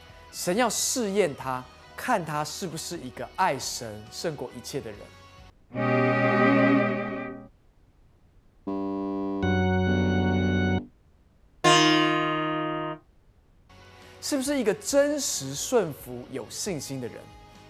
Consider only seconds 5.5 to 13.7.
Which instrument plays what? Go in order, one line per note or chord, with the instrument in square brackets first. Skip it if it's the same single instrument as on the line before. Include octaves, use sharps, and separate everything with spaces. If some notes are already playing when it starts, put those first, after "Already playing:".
[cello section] B2 G#3 C#4 G4 D#5
[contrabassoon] G2
[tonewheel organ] F#2 F#3 F#5
[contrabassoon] G1
[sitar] D#3 F4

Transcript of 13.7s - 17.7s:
是不是一个真实顺服、有信心的人？